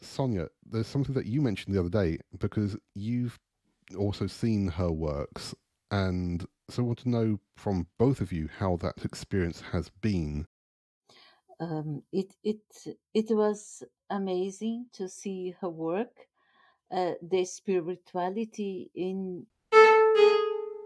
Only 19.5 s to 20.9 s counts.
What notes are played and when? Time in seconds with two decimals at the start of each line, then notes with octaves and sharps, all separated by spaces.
19.72 A4
20.16 G#4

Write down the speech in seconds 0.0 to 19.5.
Sonia, there's something that you mentioned the other day because you've also seen her works, and so I want to know from both of you how that experience has been. Um, it it it was amazing to see her work, uh, the spirituality in